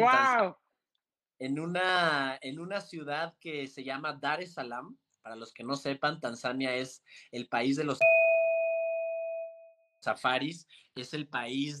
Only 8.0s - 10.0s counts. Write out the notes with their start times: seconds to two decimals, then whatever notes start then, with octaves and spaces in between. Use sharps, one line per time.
8.01 E5 D#7